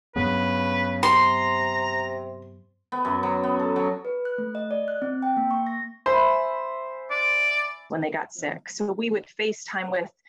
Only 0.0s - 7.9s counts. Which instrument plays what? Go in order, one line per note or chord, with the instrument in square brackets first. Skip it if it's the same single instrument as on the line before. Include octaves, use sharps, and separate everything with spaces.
[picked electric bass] G2 F#3 B3 [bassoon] C#3 [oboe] B4
[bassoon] C3 [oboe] A#5 [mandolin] C6
[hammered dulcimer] B3
F#2
F#3
B3
A4
F#3
[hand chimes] B4
F#6
A3
D#5
D5
F#6
C4
G5
A#3
C#6
A#6
[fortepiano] C5 [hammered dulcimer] E5 G#5 B5
[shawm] D5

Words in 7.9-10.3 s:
when they got sick. So we would FaceTime with